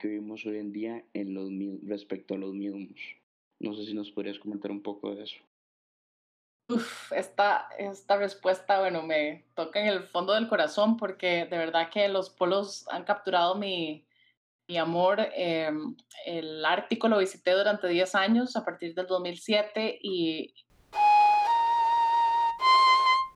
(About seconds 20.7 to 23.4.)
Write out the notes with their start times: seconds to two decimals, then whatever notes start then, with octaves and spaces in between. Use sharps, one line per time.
20.96 G#5
21.51 A#5
22.61 C6